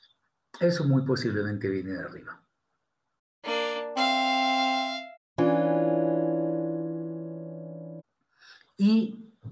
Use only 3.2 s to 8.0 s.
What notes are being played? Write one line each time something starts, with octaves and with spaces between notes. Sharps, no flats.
A#3 D4
C4 E5 F5
E3 C#4 D4 F4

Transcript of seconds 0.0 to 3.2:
Eso muy posiblemente viene de arriba.